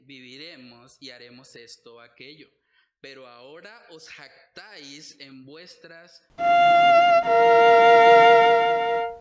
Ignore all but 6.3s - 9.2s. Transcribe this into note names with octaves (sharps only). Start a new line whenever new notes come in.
F5
A#4 F5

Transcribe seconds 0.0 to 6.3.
viviremos y haremos esto o aquello. Pero ahora os jactáis en vuestras